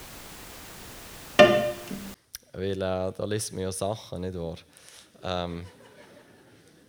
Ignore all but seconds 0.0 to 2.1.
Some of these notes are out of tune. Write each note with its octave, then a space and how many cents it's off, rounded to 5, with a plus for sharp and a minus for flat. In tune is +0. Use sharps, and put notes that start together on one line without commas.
F4 +0 D5 +35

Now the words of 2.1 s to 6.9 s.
Weil äh, da liest man ja Sachen, nicht wahr? Ähm,